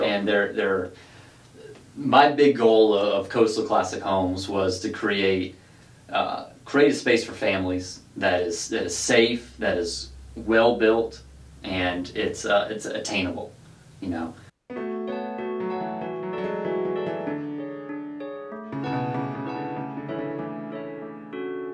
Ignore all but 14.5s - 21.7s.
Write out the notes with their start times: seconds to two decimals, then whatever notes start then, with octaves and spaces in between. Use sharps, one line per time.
14.70 B3
14.76 A3 F#4
15.08 B3 C#5 F#5 A5
15.38 A3 F#4
15.60 F#3
15.70 C#5 F#5 A5
15.80 E3
16.01 E3 F#4
16.23 F#3
16.33 F#3 A4 D5 A5
16.44 G#3
16.65 E3 F#4
16.85 E3
16.96 A4 D5 A5
17.06 E3
17.27 D3 D4
17.58 G#4 C#5
17.89 D4
18.20 G#4 C#5
18.52 A3
18.72 C#3
18.83 C#3 E4 B4 F#5 A5
18.93 B2
19.14 C#3 A3
19.35 C#3
19.45 E4 B4 F#5 A5
19.56 D3
19.76 C#3 A3
19.97 D3
20.08 E3 E4 A4 C#5 E5
20.19 D3
20.39 E3 A3
20.71 E4 A4 C#5 E5
21.02 A3
21.33 C#4 F#4 A4